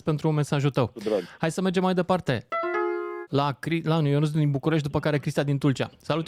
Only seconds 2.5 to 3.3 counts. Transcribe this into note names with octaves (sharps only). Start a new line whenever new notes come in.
E5
F4
G#4